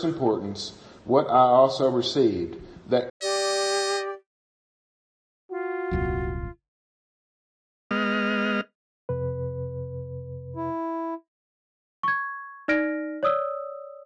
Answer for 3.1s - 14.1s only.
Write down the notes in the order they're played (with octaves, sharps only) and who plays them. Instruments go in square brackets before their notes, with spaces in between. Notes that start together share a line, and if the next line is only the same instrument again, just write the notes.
[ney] G4 [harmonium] D5 [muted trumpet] D#5
[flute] F4 [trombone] F#4
[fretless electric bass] D#1 C2 F#2
[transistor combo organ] G#3 B3 D#5 F6
[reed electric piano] F2 C3 B4
[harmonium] E4
[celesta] C#6 G#6
D#4 D5 F6 A#6 D7
C#5 D5 D#6 E6